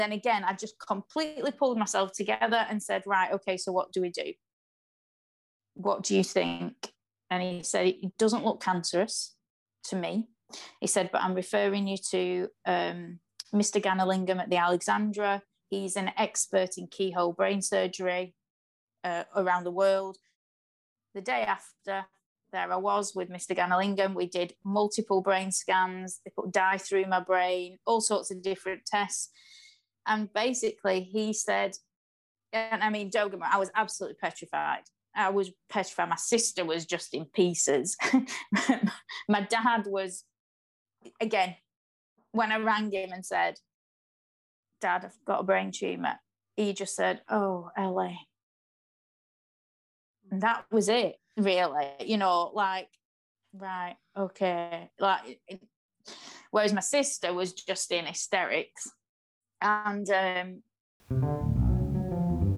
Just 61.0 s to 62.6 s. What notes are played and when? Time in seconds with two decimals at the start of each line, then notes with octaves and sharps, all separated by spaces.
61.11 C3
61.22 D3
61.41 D1
61.56 B1
61.69 F#3
61.81 C#2
61.95 F#3
62.12 F3
62.30 E2
62.41 G2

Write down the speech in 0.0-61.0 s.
then again i just completely pulled myself together and said right okay so what do we do? What do you think? And he said it doesn't look cancerous to me. He said but i'm referring you to um, mr gnanalingham at the alexandra. He's an expert in keyhole brain surgery uh, around the world. The day after there I was with Mr. Gnanalingham. We did multiple brain scans. They put dye through my brain, all sorts of different tests. And basically, he said, and I mean, me I was absolutely petrified. I was petrified. My sister was just in pieces. my dad was, again, when I rang him and said, Dad, I've got a brain tumor, he just said, Oh, Ellie, And that was it, really. You know, like, right, okay. Like, whereas my sister was just in hysterics. And um,